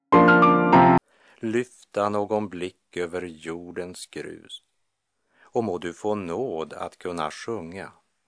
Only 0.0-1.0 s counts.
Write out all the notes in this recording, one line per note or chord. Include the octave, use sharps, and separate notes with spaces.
F3 A#3 D4 C6
F6
D6
C3 F3 C4 A#5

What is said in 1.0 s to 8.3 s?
lyfta någon blick över jordens grus. Och må du få nåd att kunna sjunga.